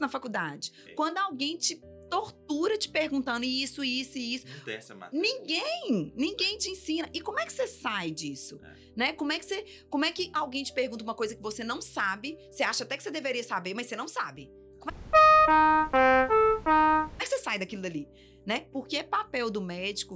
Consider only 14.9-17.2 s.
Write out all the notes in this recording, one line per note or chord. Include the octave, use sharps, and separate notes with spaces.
D#5
D#4
C4
A4
D#4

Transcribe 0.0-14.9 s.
na faculdade? Sim. Quando alguém te tortura te perguntando isso, isso e isso. Não tem essa matéria. Ninguém, ninguém te ensina. E como é que você sai disso? É. Né? Como é que você, como é que alguém te pergunta uma coisa que você não sabe? Você acha até que você deveria saber, mas você não sabe. Como